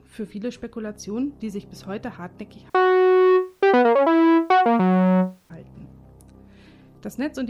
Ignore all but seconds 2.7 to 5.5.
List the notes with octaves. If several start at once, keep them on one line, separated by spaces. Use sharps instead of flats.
F#4
G4
B3
A#3
C#4
E4
F#4
A#3
F#3